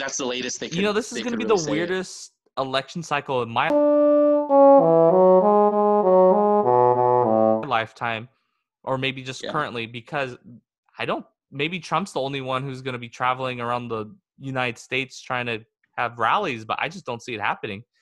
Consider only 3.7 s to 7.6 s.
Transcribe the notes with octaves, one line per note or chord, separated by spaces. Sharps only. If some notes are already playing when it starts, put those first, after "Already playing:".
Already playing: D4
C#4
E3
F#3
G#3
G#3
F#3
G#3
B2
B2
A2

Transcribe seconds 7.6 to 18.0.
lifetime, or maybe just Yeah. currently, because I don't. Maybe Trump's the only one who's going to be traveling around the United States trying to have rallies, but I just don't see it happening.